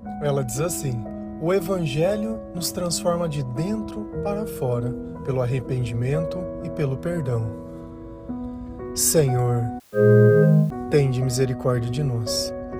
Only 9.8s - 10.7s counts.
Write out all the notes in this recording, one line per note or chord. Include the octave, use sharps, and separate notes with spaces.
A#2 G#3 G#4 C5
D#3 G#3